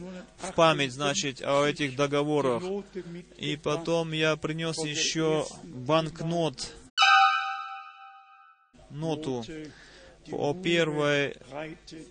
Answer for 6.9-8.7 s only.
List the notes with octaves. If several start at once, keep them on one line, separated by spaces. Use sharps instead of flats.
G5 D#6 E6 F#6